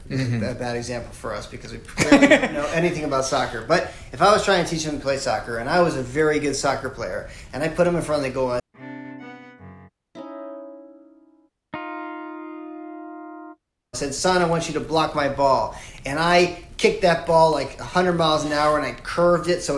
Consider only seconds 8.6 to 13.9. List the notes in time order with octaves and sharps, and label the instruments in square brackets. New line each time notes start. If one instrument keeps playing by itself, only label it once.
[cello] C3 D4
B3 F#5
F#2 C#3
[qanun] C#4 D#4 E4
[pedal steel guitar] D#4 F4